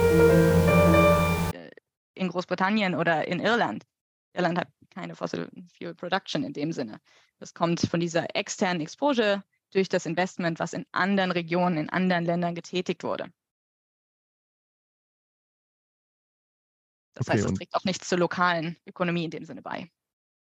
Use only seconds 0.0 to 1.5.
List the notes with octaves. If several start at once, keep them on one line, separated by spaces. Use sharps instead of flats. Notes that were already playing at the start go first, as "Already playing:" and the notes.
Already playing: F2 A#4
E3
A#4
E3 C5
F2
F2 D5
E3
D5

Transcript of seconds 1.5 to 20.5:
äh, in Großbritannien oder in Irland. Irland hat keine Fossil Fuel Production in dem Sinne. Das kommt von dieser externen Exposure durch das Investment, was in anderen Regionen, in anderen Ländern getätigt wurde. Das okay, heißt, es trägt auch nichts zur lokalen Ökonomie in dem Sinne bei.